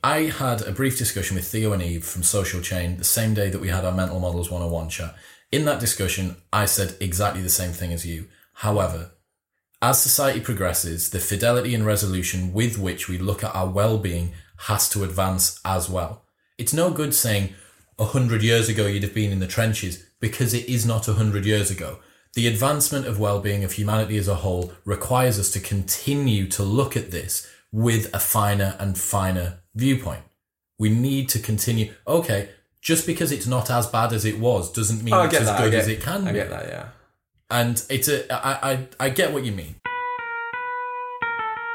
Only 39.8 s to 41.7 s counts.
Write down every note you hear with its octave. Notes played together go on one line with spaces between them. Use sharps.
B4
A#4
B4
A#4
A4
A#4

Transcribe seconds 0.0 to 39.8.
I had a brief discussion with Theo and Eve from Social Chain the same day that we had our Mental Models 101 chat. In that discussion, I said exactly the same thing as you. However, as society progresses, the fidelity and resolution with which we look at our well-being has to advance as well. It's no good saying a hundred years ago you'd have been in the trenches because it is not a hundred years ago. The advancement of well-being of humanity as a whole requires us to continue to look at this with a finer and finer viewpoint. We need to continue. Okay, just because it's not as bad as it was doesn't mean Oh, it's as that. Good as it can I be. get that. Yeah. And it's a, I, I, I get what you mean.